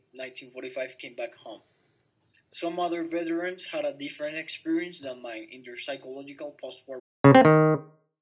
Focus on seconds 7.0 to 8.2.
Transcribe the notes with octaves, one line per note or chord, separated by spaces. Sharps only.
C#3
C4
D#3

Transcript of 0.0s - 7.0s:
1945 came back home. Some other veterans had a different experience than mine in their psychological post-war